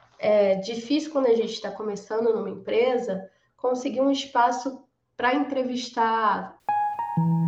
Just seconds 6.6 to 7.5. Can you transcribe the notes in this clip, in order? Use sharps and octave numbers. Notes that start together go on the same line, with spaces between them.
G#5
A#5
E3